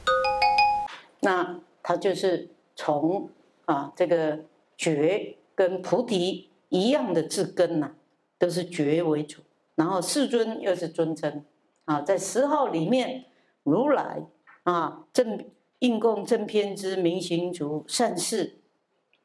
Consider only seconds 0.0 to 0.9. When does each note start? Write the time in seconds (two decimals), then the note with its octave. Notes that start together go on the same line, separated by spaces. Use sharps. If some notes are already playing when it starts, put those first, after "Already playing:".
0.07 C5 D#6 F#6
0.24 G#5
0.42 F#5 G#5
0.58 G#5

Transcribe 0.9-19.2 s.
那他就是从啊这个觉跟菩提一样的字根呐，都是觉为主。然后世尊又是尊称啊，在十号里面，如来啊正应供正偏之明行足善事